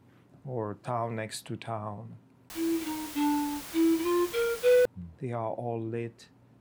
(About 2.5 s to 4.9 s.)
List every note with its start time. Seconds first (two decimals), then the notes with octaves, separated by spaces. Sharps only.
2.55 E4
2.80 E4
2.84 D#4
3.14 D4
3.73 E4
3.98 E4
4.03 F4
4.33 A#4
4.62 B4